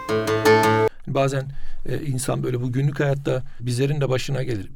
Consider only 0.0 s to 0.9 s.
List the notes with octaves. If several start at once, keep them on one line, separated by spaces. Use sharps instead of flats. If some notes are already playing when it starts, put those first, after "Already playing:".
Already playing: C5
A2
A2
A2 A4
A2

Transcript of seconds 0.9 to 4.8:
Bazen e, insan böyle bu günlük hayatta bizlerin de başına gelir.